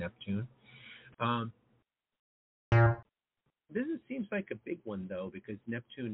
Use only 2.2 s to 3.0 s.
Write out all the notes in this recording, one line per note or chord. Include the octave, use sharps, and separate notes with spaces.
A#2